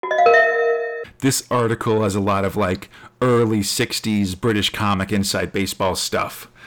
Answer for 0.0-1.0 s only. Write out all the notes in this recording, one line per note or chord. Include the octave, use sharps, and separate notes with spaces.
F#4
D#5
F5
A#4
E5